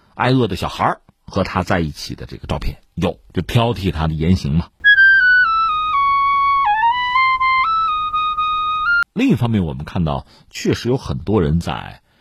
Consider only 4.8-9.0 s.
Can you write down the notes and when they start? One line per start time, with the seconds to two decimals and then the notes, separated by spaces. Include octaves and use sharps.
4.84 G#6
4.96 G6
5.20 F#6
5.45 E6
5.69 D#6
5.93 C#6
6.65 G#5
6.74 A5
6.82 A#5
6.91 B5
7.15 C6
7.40 C6
7.64 E6
7.88 D#6
8.12 D#6
8.37 D#6
8.86 F6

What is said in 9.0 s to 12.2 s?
另一方面，我们看到确实有很多人在